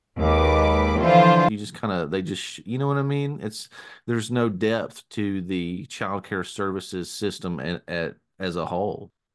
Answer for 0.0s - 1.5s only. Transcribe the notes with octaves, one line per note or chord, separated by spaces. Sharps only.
D#2 G#3 B4 D6
D3 E3 F3 F4 C5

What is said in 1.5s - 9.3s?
You just kind of they just you know what I mean? It's there's no depth to the child care services system at, at as a whole.